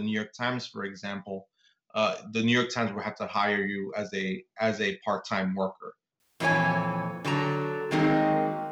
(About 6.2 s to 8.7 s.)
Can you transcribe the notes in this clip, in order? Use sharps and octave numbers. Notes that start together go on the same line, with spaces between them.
F2 A#2 E3 E4 C#5 G#5
D3 F#3 A5 A#5
D#3 F#3 G#3 A#3 C4 D#4